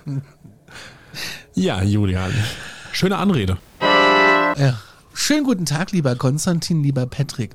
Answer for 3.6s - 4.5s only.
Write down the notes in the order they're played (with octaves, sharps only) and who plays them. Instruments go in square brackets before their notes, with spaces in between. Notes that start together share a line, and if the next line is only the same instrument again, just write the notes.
[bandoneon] F3 D4 C5 [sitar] G3 G#3 [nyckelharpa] D5 B5 [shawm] E5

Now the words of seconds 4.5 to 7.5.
Ja. Schönen guten Tag, lieber Konstantin, lieber Patrick.